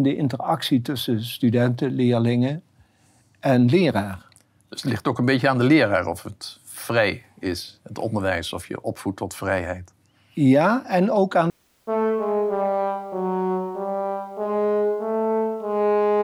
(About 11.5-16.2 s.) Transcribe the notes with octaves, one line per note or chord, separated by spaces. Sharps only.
A3
G#3
G3
F#3
G3
G#3
A3
G#3